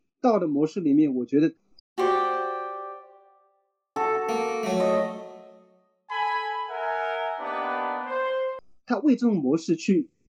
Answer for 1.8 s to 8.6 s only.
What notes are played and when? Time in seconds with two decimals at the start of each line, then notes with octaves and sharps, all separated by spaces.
1.98 F#4 G4 C5 D5
3.96 F#4 A4
4.29 A#3
4.63 F#3 A3
4.80 D#5
6.11 A4 G#5 B5
6.69 A#4 E5 F#5 G#5
7.40 A#3 B3 D4 D#4 G4 B4
8.06 C5